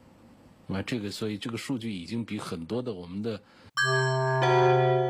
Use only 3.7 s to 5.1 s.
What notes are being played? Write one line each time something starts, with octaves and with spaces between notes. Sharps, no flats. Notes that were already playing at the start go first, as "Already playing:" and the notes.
C3 D6 G6 G#6
F#4 C5 F#5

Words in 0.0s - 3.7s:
那这个所以这个数据已经比很多的我们的